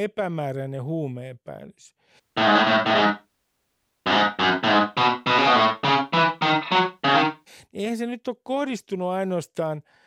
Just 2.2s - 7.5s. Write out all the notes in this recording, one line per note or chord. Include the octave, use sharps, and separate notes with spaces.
A2
G#2
A2
A2
A2
G#2
F#2
G#2
F#2
A2
G#2
B2
B2
C#3
B2
A2
C#3
E3
D#3
F#3
C#3
D#3